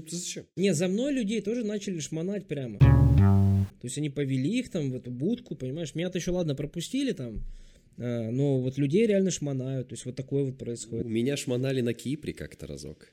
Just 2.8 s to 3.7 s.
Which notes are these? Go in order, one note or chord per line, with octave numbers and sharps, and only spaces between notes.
D2 A#2 C#3
G2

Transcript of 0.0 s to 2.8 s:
Ну, зачем? Не, за мной людей тоже начали шмонать прямо.